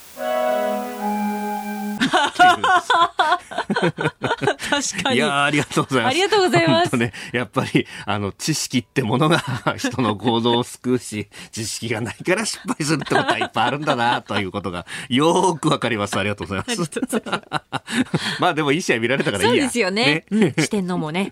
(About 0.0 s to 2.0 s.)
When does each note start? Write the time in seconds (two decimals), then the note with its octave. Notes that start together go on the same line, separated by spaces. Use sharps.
0.17 B3 C#5 D#5 E5 F#5
0.53 G#3
1.00 G5 G#5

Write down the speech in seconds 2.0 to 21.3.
確かに。いやーありがとうございます。ありがとうございますね、やっぱり、あの、知識ってものが人の行動を救うし、知識がないから失敗するってことはいっぱいあるんだな、ということが、よーくわかります。ありがとうございます。まあでもいい試合見られたからいいや。そうですよね。うん、 四天王もね。